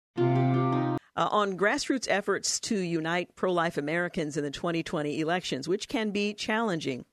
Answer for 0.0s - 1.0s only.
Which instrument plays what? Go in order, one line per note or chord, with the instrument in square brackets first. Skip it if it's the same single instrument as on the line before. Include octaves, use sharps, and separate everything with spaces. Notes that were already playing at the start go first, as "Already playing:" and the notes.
[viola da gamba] C3 [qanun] F4
[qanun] G4
F4
D#4